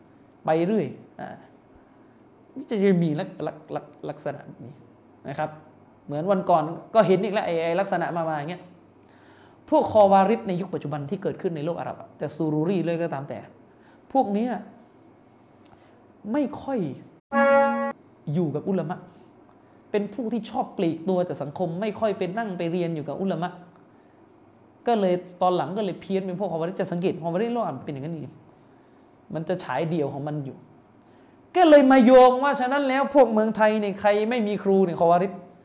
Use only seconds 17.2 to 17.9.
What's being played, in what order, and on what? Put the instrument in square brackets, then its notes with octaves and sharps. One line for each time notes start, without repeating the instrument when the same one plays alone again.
[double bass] A#3 [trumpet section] C#4